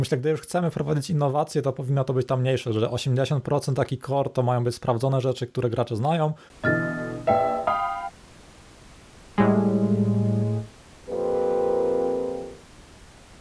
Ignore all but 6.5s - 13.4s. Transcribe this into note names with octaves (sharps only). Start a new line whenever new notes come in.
B2 D3 E3 D#5 F6 A6
A#1 B4 E5 G5
F5 G5 B5 D#6
A2 G3 G#3
F2 A#2 C4 G4 A#4 B4